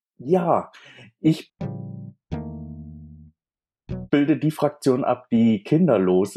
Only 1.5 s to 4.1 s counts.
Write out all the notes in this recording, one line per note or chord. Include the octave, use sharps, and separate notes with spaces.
A2 C#3 F3 G3
E2 D#3 A3 A#3
E1 B2 F#3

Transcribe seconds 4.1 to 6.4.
bilde die Fraktion ab, die kinderlos